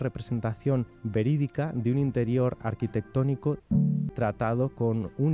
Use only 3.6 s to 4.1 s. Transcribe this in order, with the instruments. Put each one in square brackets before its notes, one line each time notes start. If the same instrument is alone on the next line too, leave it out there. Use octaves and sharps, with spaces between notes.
[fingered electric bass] D3 F#3 A3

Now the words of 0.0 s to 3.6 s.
representación verídica de un interior arquitectónico